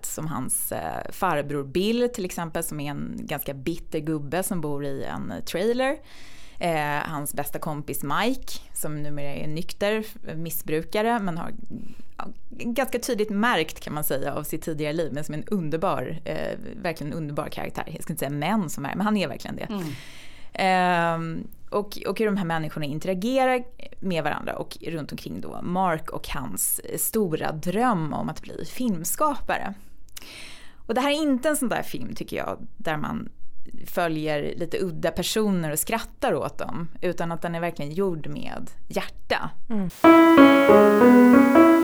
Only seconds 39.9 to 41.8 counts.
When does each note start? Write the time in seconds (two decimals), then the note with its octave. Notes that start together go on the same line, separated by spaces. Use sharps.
40.04 E4
40.37 C#4
40.69 G#3
41.01 B3
41.33 C#4
41.55 E4